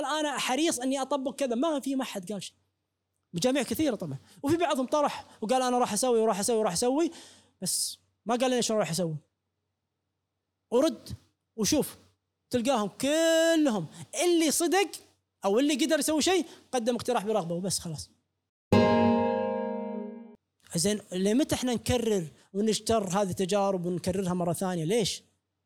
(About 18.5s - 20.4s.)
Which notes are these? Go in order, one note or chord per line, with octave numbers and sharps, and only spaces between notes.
G#3 A#3 G#4 C5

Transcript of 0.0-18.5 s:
أنا حريص إني أطبق كذا ما في ما حد قال شيء. مجاميع كثيرة طبعا. وفي بعضهم طرح وقال أنا راح أسوي وراح أسوي وراح أسوي بس ما قال لنا شنو راح أسوي ورد وشوف تلقاهم كلهم اللي صدق أو اللي قدر يسوي شيء قدم اقتراح برغبة وبس خلاص.